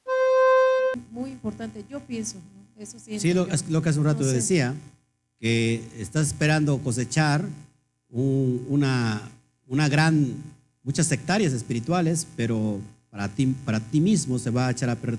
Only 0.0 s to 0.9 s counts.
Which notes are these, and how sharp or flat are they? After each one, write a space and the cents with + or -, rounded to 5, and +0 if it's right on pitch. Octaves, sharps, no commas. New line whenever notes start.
C5 -10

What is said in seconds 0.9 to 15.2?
muy, importante. Yo pienso, eso sí. Sí, lo, que hace un rato decía que estás esperando cosechar una, una gran, muchas hectáreas espirituales, pero para ti, para ti mismo se va a echar a perder